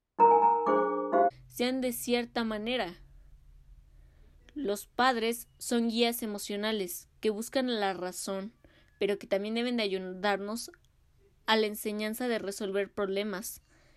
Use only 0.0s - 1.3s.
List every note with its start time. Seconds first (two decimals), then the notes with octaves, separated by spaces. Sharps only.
0.19 D#4 A#4 A#5
0.31 G#5
0.42 A#5
0.66 D4 G#4 C5 D6
1.12 D#4 G4 C5 F5